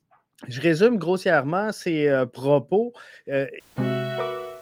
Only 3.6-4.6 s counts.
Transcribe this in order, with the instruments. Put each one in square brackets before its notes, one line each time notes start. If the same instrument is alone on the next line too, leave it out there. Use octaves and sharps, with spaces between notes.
[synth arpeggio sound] C3 G#3 [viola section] F#4 E5
[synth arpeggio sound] A#4 B4 D6